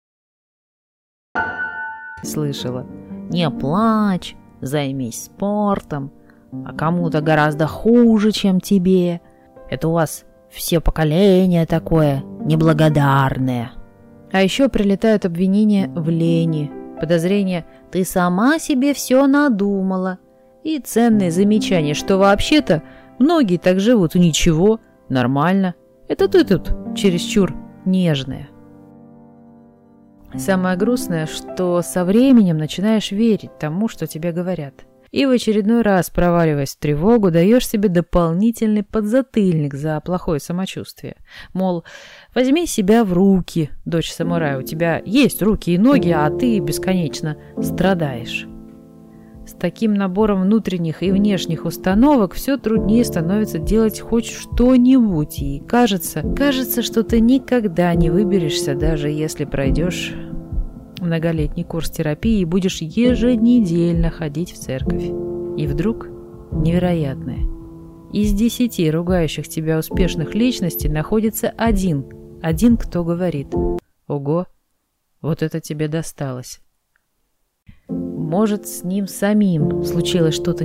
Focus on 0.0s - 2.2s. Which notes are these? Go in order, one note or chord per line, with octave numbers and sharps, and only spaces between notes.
A5 F6 F#6